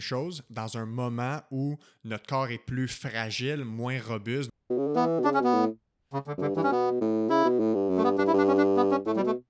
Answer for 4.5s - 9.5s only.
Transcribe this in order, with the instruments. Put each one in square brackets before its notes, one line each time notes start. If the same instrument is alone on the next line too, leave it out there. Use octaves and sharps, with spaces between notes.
[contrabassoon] B2
C#3
D3
[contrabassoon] E3 [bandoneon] B3
[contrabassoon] B2
[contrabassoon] C#3 [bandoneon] D4
[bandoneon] C#4
[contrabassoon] B2 [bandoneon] B3
[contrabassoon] A2
[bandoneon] C#3
D3
[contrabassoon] F#2
[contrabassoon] G2 [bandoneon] D3
[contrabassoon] G2 [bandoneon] E3
[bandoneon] C#4
[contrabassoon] B2 [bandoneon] B3
[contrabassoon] A2
[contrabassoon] C#3 [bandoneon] E4
[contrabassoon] B2
A2
G2
F#2
[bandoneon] A3
[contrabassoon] G2 [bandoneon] B3
[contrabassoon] G2 [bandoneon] D4
[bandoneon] E4
[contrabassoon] G2 [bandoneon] D4
[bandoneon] C#4
D4
B3
C#4
[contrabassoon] A2 [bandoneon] A3
[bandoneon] G3
[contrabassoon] B2
[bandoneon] A3